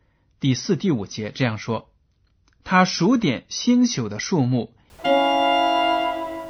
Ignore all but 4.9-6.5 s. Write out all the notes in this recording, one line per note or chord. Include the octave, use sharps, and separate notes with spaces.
C#4 E4 F5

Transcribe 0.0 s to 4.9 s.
第四、第五节这样说：“他数点星宿的数目，